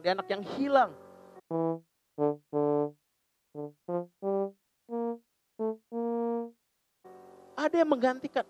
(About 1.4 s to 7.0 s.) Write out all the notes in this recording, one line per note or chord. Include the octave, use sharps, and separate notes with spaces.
E3
D3
D3
D3
F3
G3
A#3
A3
A#3